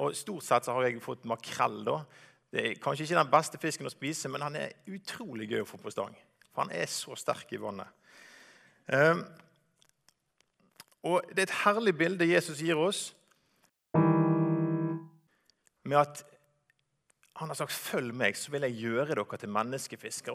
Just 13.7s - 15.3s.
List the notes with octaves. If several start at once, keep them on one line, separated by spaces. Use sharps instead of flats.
D#3 E3 G3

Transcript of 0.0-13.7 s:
Og Stort sett så har jeg fått makrell. da. Det er kanskje ikke den beste fisken å spise, men han er utrolig gøy å få på stang. For han er så sterk i vannet. Um, og Det er et herlig bilde Jesus gir oss